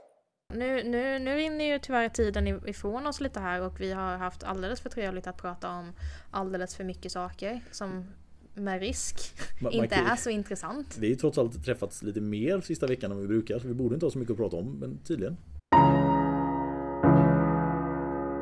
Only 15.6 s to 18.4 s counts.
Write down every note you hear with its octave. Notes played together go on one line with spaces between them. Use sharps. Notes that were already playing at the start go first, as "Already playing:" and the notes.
C#2 C#3 E3 A#5
C#2 C#3 E3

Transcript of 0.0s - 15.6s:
Nu, nu, nu rinner ju tyvärr tiden ifrån oss lite här och vi har haft alldeles för trevligt att prata om alldeles för mycket saker som med risk Ma- man inte kan- är så intressant. Vi har trots allt träffats lite mer sista veckan än vi brukar, så vi borde inte ha så mycket att prata om, men tydligen.